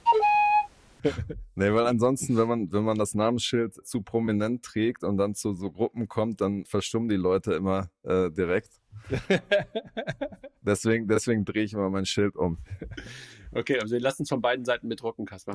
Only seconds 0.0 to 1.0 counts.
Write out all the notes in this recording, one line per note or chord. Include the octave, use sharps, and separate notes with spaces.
A#5
A4
G#5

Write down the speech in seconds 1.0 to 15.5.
Nee, weil ansonsten, wenn man, wenn man das Namensschild zu prominent trägt und dann zu so Gruppen kommt, dann verstummen die Leute immer äh, direkt. deswegen, deswegen drehe ich immer mein Schild um. Okay, also wir lassen es von beiden Seiten bedrucken, Kaspar.